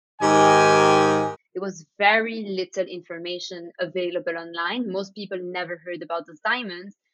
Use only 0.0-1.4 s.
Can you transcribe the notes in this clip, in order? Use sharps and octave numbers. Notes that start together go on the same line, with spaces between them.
G#2 D#3 D#4 G4 A#4 G#5